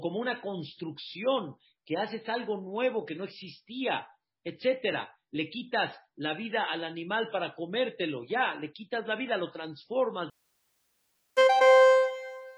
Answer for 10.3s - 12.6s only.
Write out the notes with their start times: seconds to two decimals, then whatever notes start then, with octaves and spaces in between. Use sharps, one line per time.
11.37 C5
11.49 G5
11.61 C5